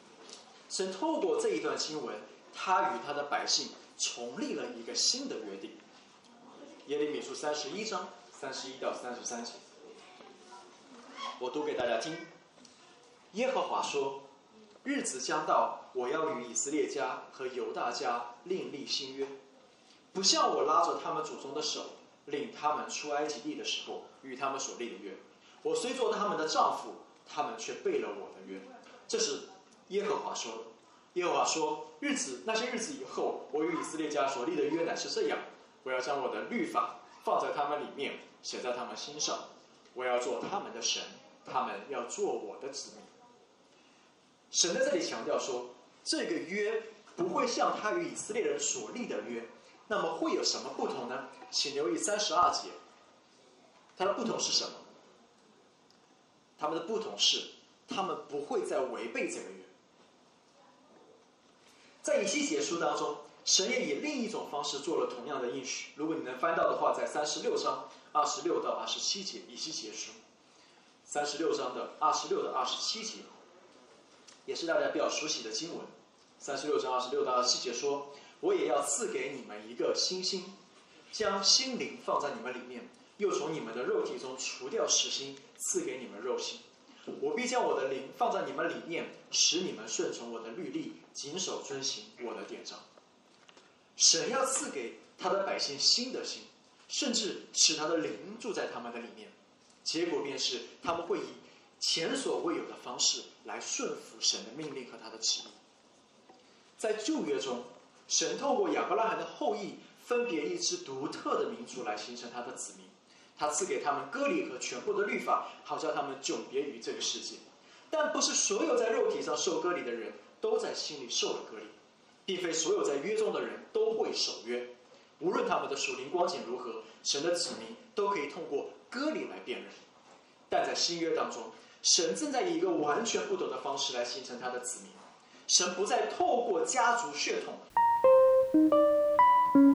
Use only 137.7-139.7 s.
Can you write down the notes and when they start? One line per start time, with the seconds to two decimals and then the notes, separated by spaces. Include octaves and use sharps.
137.77 A#5
138.04 C5
138.54 D#4
138.72 D5
139.19 B5
139.55 C#4